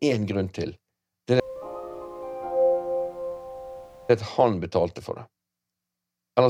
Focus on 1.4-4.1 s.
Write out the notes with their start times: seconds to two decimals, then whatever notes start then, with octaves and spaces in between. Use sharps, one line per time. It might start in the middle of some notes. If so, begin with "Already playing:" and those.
Already playing: C5
1.56 D5
1.61 G#3 D4 F4 D#5
1.75 D#5
1.82 D5
2.01 C5
2.22 G5
2.42 F3 C4 F4 F5
2.62 F5